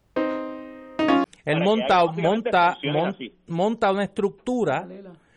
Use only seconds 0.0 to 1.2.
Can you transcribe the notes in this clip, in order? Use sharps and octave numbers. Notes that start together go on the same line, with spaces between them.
C4 D#4
D#4
C#4 F4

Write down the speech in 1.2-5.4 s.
Él monta, monta, monta una estructura